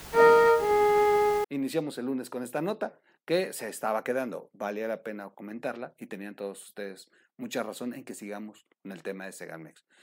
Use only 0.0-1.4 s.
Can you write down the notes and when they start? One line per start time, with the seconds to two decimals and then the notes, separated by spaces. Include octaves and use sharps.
0.14 A#4 D#5
0.61 G#4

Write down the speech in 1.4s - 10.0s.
Iniciamos el lunes con esta nota que se estaba quedando. Valía la pena comentarla y tenían todos ustedes mucha razón en que sigamos con el tema de Segalmex.